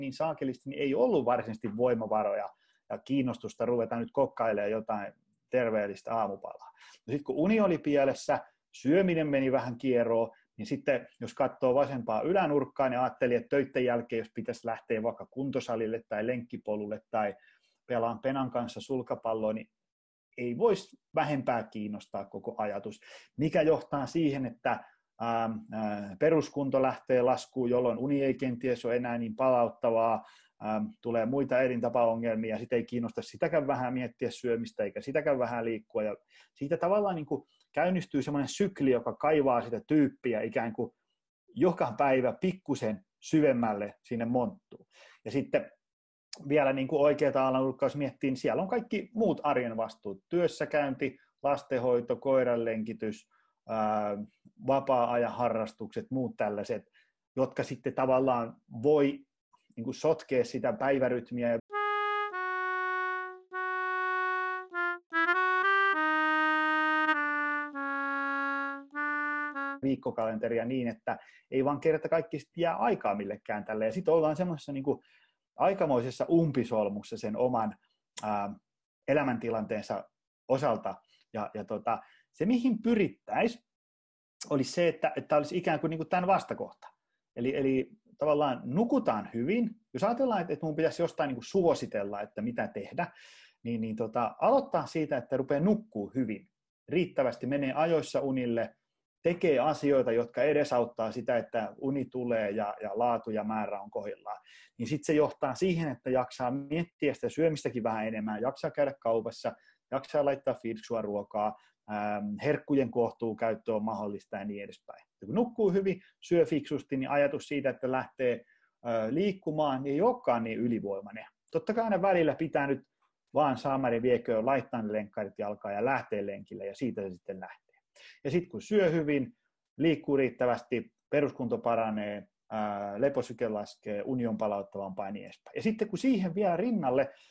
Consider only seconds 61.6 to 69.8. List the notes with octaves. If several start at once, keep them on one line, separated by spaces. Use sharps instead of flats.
G#4
F#4
F#4
F4
E4
F4
F#4
G4
D#4
D#4
D4
C#4
D4
C#4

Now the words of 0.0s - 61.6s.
niin saakelisti, niin ei ollut varsinaisesti voimavaroja ja kiinnostusta ruveta nyt kokkailemaan jotain terveellistä aamupalaa. No sitten kun uni oli pielessä, syöminen meni vähän kierroon, niin sitten jos katsoo vasempaa ylänurkkaa, niin ajatteli, että töiden jälkeen, jos pitäisi lähteä vaikka kuntosalille tai lenkkipolulle tai pelaan Penan kanssa sulkapalloa, niin ei voisi vähempää kiinnostaa koko ajatus, mikä johtaa siihen, että ää, ää, peruskunto lähtee laskuun, jolloin uni ei kenties ole enää niin palauttavaa, ää, tulee muita elintapaongelmia, sitten ei kiinnosta sitäkään vähän miettiä syömistä eikä sitäkään vähän liikkua, ja siitä tavallaan niin kuin käynnistyy semmoinen sykli, joka kaivaa sitä tyyppiä ikään kuin joka päivä pikkusen syvemmälle sinne monttuun. Ja sitten vielä niin kuin oikeata alanurkkaus miettii, niin siellä on kaikki muut arjen vastuut. Työssäkäynti, lastenhoito, koiranlenkitys, vapaa-ajan harrastukset, muut tällaiset, jotka sitten tavallaan voi niin kuin sotkea sitä päivärytmiä ja